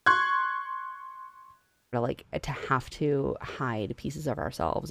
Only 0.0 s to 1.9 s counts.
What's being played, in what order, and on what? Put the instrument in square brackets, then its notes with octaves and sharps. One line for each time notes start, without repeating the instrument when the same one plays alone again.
[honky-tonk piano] C6 C#6 F#6 G#6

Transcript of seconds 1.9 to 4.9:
to like to have to hide pieces of ourselves.